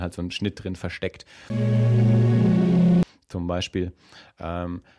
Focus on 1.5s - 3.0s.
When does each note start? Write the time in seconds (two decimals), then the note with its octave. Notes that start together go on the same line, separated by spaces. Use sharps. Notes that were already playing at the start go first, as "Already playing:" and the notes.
Already playing: A#2 G#3 C#5
1.84 F#4
2.30 C3 F3 G#3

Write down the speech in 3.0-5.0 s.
zum Beispiel. Ähm,